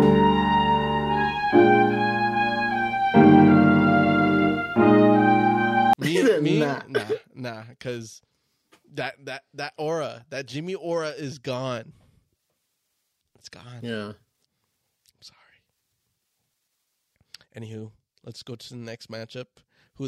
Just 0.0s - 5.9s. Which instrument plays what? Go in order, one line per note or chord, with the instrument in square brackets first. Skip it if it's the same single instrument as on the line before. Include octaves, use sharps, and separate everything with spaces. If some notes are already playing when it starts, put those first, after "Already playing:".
Already playing: [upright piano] D2 D3 G3 [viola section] A#5
[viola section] G#5
[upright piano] A#2 G#3 D4 F4 [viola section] G5
[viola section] G#5
G#5
G5
[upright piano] G1 G2 D#3 G3 A#3
[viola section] F5
[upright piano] A#2 G#3 D#4 [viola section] D#5
[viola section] G5
G5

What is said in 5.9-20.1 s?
Me, me, Nah. nah, nah, because that that that aura, that Jimmy aura, is gone. It's gone. Yeah, I'm sorry. Anywho, let's go to the next matchup. Who